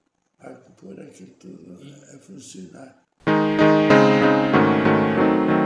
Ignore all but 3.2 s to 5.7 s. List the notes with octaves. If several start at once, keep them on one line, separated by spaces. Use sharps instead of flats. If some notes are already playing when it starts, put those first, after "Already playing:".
D#3 G#3 D#4
D#3 G#3 D#4
C#3 G#3 C4 D#4
C#3 G#3 C4 D#4
G#2 D#3 A3 C#4 F#4
G#2 D#3 A3 C#4 F#4
D#3 F#3 A3 C4 D#4
D#3 F#3 A3 C4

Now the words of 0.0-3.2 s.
a pôr aquilo tudo a, a funcionar.